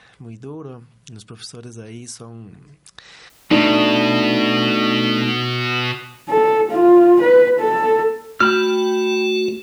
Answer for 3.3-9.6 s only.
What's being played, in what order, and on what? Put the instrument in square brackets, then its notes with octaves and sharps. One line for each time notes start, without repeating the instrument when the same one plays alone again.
[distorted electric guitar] B2 [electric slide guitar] A3 D4 D#4
[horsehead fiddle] A4
F4
B4
A4
[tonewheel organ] A3 F#4 [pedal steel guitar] G5 B5 F6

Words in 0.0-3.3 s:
muy duro. Los profesores de ahí son